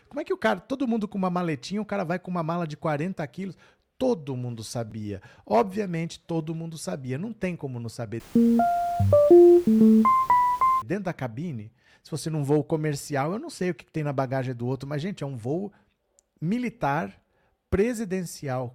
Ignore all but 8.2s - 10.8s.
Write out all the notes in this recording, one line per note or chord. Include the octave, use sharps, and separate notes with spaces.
A#3
F5
G2
D5
F4
A3
A3
C6
B5
C6